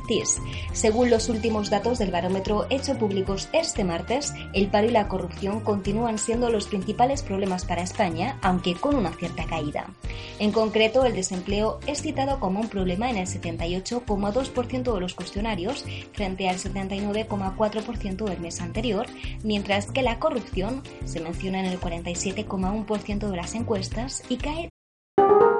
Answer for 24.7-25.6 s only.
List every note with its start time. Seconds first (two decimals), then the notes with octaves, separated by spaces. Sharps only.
25.18 G4
25.29 G#4
25.41 A#4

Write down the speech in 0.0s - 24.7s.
CIS. Según los últimos datos del barómetro hecho públicos este martes, el paro y la corrupción continúan siendo los principales problemas para España, aunque con una cierta caída. En concreto, el desempleo es citado como un problema en el 78,2% de los cuestionarios frente al 79,4% del mes anterior, mientras que la corrupción se menciona en el 47,1% de las encuestas y cae